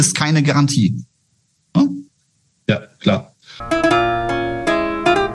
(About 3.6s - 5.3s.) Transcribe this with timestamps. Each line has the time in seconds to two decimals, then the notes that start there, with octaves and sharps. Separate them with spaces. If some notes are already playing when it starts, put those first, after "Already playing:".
Already playing: A#2
3.71 E4
3.83 E4
3.90 A#2 F4
4.29 C#4
4.67 G#3 E4
5.06 A#2 F4
5.16 G4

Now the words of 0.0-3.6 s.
ist keine Garantie. Hm? Ja, klar,